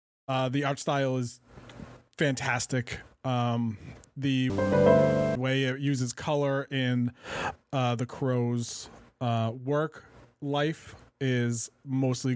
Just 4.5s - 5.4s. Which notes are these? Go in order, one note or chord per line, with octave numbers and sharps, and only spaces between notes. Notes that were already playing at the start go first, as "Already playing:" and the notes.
Already playing: G2
G3 C5
D2 B4 D5
A3 C5 E5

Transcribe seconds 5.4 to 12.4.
way it uses color in uh, the crow's uh, work life is mostly